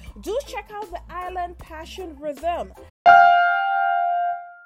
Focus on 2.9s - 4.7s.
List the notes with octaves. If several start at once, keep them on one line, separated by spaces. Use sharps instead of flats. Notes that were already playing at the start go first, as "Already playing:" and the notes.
F5 G5 F6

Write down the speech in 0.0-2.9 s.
Do check out the Island Passion Rhythm,